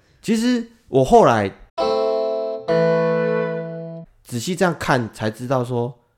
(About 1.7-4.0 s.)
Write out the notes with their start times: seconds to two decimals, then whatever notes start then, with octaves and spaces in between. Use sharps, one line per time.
1.78 A3 C4 E4
2.68 E3 A3 B4